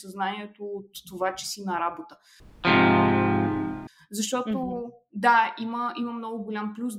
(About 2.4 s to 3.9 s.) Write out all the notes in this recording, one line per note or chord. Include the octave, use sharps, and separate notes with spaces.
G#2 C3 F3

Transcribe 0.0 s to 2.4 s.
съзнанието от това, че си на работа.